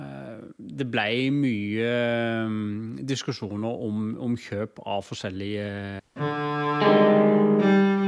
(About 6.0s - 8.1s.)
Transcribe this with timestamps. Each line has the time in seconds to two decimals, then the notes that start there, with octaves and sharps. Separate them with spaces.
6.18 D3
6.82 D#3 G3 G#3
7.60 G3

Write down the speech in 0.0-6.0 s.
det ble mye mm, diskusjoner om, om kjøp av forskjellige,